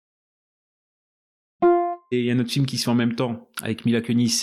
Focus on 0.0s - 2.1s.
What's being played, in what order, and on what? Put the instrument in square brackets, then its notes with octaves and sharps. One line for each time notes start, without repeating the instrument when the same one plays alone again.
[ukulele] F4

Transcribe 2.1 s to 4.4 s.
il y a un autre film qui se fait en même temps avec Mila Kunis